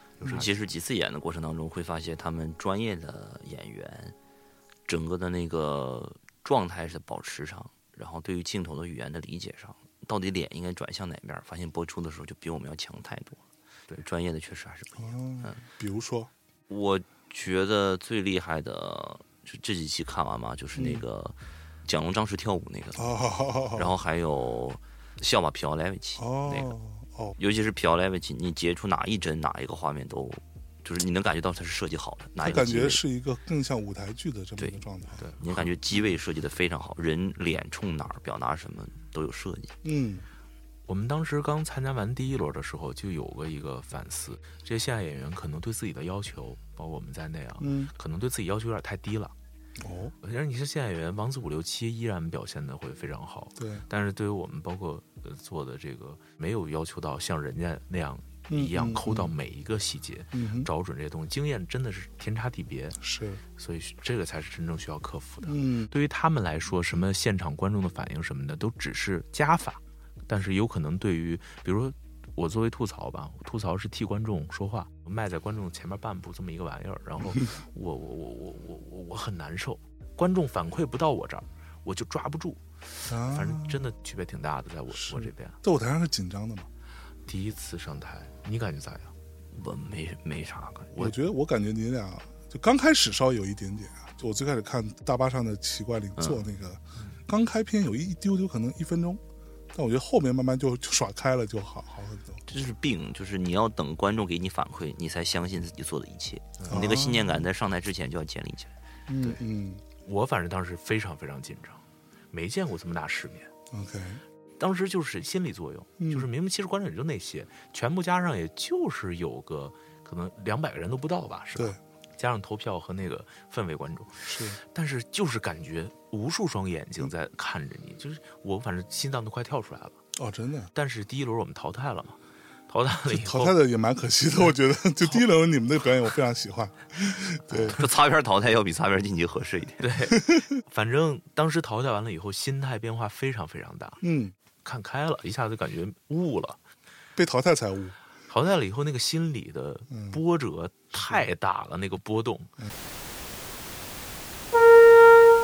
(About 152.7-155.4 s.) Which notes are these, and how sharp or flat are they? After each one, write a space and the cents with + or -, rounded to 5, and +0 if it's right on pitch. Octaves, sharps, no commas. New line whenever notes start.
A#4 -15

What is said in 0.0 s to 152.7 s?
尤其是几次演的过程当中，会发现他们专业的演员整个的那个状态是保持上，然后对于镜头的语言的理解上，到底脸应该转向哪面儿，发现播出的时候就比我们要强太多了。对专业的确实还是不一样。嗯，比如说，我觉得最厉害的，就这几期看完嘛，就是那个蒋龙张弛跳舞那个，哦，然后还有笑马皮奥莱维奇那个，哦。哦，尤其是皮奥莱维奇，你截出哪一帧哪一个画面都，就是你能感觉到它是设计好的，哪一个感觉是一个更像舞台剧的这么一个状态，对你感觉机位设计的非常好，人脸冲哪儿表达什么都有设计。嗯。我们当时刚参加完第一轮的时候，就有过一个反思：这些线下演员可能对自己的要求，包括我们在内啊，嗯，可能对自己要求有点太低了。哦，其实你是线下演员，王子五六七依然表现的会非常好，对，但是对于我们包括呃做的这个，没有要求到像人家那样嗯一样嗯抠到每一个细节，找准这些东西，经验真的是天差地别，是，所以这个才是真正需要克服的。嗯。对于他们来说，什么现场观众的反应什么的，都只是加法，但是有可能对于，比如说我作为吐槽吧，吐槽是替观众说话，我迈在观众前面半步这么一个玩意儿，然后我我我我我我我很难受，观众反馈不到我这儿，我就抓不住，啊，反正真的区别挺大的，在我我这边在舞台上是紧张的嘛。第一次上台，你感觉咋样？我没没啥感觉，我觉得我感觉你俩就刚开始稍微有一点点啊，就我最开始看大巴上的奇怪领做那个，刚开篇有一丢丢可能一分钟，但我觉得后面慢慢就就耍开了就好好很多。这是病，就是你要等观众给你反馈，你才相信自己做的一切。你那个信念感在上台之前就要建立起来。嗯嗯我反正当时非常非常紧张，没见过这么大世面。，OK，当时就是心理作用，嗯就是明明其实观众也就那些，全部加上也就是有个可能两百个人都不到吧，是吧？对，加上投票和那个氛围观众，是，但是就是感觉无数双眼睛在看着你，就是我反正心脏都快跳出来了。哦，真的。但是第一轮我们淘汰了嘛，淘汰了以后淘汰的也蛮可惜的，我觉得。就第一轮你们的表演，我非常喜欢。对，这擦边淘汰要比擦边晋级合适一点。对，反正当时淘汰完了以后，心态变化非常非常大，嗯，看开了，一下子感觉悟了。被淘汰才悟。淘汰了以后，那个心理的嗯波折太大了，那个波动，